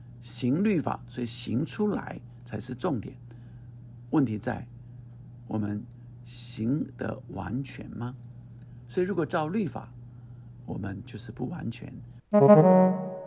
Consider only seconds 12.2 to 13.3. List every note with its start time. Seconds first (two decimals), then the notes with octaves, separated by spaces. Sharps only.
12.33 G#3
12.40 C#3
12.48 G#3
12.55 D#3
12.62 F#3